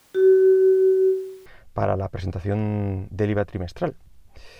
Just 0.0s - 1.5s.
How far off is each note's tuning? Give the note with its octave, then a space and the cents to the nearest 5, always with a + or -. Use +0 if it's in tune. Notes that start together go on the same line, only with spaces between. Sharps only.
F#4 +40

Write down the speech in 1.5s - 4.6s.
para la presentación del IVA trimestral.